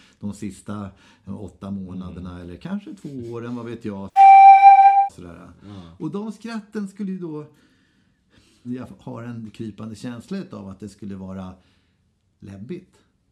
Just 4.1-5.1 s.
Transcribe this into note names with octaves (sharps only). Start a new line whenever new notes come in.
G5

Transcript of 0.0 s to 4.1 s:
de sista äh, åtta månaderna mm. eller kanske två åren, vad vet jag.